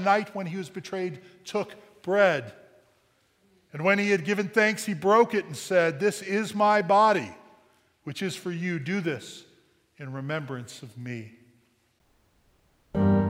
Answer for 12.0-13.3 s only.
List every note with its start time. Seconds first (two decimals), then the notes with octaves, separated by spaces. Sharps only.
12.95 E2 G2 G3 A#3 A#4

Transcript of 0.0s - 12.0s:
night when he was betrayed, took bread. And when he had given thanks, he broke it and said, This is my body, which is for you. Do this in remembrance of me.